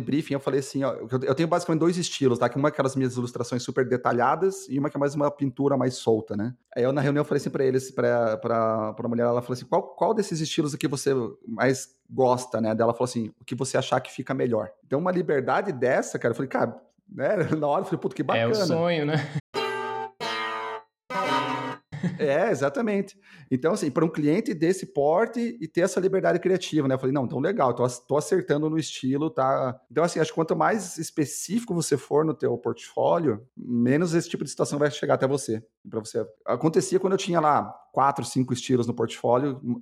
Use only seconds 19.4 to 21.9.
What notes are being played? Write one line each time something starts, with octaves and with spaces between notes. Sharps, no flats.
A#2 G4 A4
A2 A3 A#3
F#3 B3
B2 D3 B3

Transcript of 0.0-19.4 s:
briefing eu falei assim, ó, eu, tenho basicamente dois estilos, tá? Que uma é aquelas minhas ilustrações super detalhadas e uma que é mais uma pintura mais solta, né? Aí eu na reunião eu falei assim para eles, para a mulher, ela falou assim, qual, qual desses estilos aqui você mais gosta, né? Dela falou assim, o que você achar que fica melhor. Então uma liberdade dessa, cara, eu falei, cara, né? Na hora eu falei, puto, que bacana. É o sonho, né?